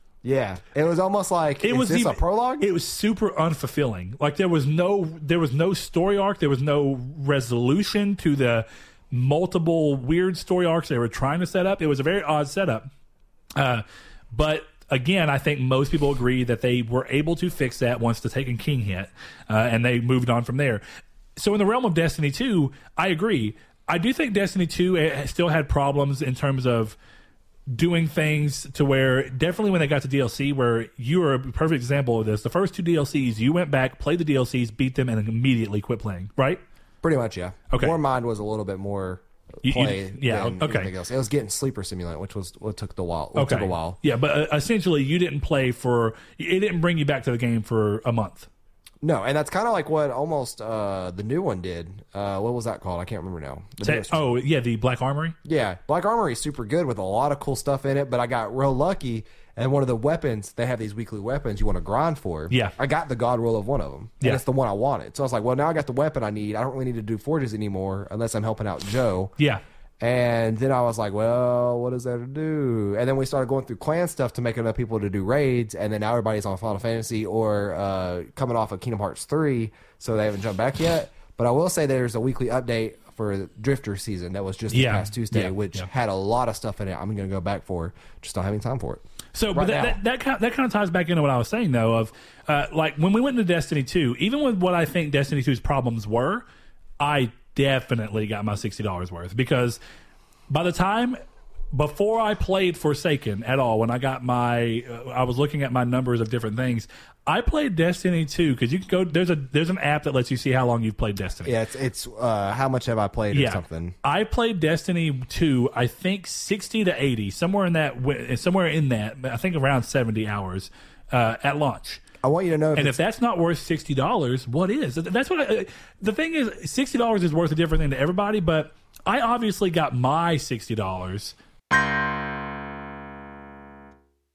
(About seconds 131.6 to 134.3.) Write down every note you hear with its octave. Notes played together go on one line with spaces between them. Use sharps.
C#2 C6 G6 A#6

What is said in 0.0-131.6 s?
Yeah, it was almost like it is was this even- a prologue? it was super unfulfilling. Like there was no there was no story arc there was no resolution to the multiple weird story arcs they were trying to set up. It was a very odd setup. Uh, but again, I think most people agree that they were able to fix that once the Taken King hit, uh, and they moved on from there. So in the realm of Destiny 2, I agree. I do think Destiny 2 eh, still had problems in terms of doing things to where definitely when they got to DLC, where you are a perfect example of this. The first two DLCs, you went back, played the DLCs, beat them, and immediately quit playing, right? Pretty much, yeah. Okay. Warmind was a little bit more You- you- yeah, okay. anything else. It was getting Sleeper Simulant, which was what took the while. What took a while. Yeah, but uh, essentially, you didn't play for. It didn't bring you back to the game for a month. No, and that's kind of like what almost uh, the new one did. Uh, what was that called? I can't remember now. Oh yeah, the Black Armory. Yeah, Black Armory is super good with a lot of cool stuff in it, but I got real lucky. And one of the weapons, they have these weekly weapons you want to grind for. Yeah. I got the God roll of one of them. Yeah. And it's the one I wanted. So I was like, well, now I got the weapon I need. I don't really need to do forges anymore unless I'm helping out Joe. Yeah, And then I was like, well, what is there to do? And then we started going through clan stuff to make enough people to do raids. And then now everybody's on Final Fantasy or uh, coming off of Kingdom Hearts 3, so they haven't jumped back yet. But I will say there's a weekly update for Drifter season that was just Yeah. past Tuesday, Yeah. which Yeah. had a lot of stuff in it. I'm going to go back for, just don't having time for it. So, Right but that, that, that, kind that kind of ties back into what I was saying, though, of uh, like when we went into Destiny 2, even with what I think Destiny 2's problems were, I definitely got my $60 worth because by the time before I played Forsaken at all, when I got my, uh, I was looking at my numbers of different things. I played Destiny 2 because you can go, there's a, there's an app that lets you see how long you've played Destiny. Yeah, it's it's uh, how much have I played or something. I played Destiny 2, I think 60 to 80, somewhere in that somewhere in that, I think around 70 hours uh, at launch. I want you to know if And if that's not worth sixty dollars, what is? That's what. I, the thing is, sixty dollars is worth a different thing to everybody. But I obviously got my sixty dollars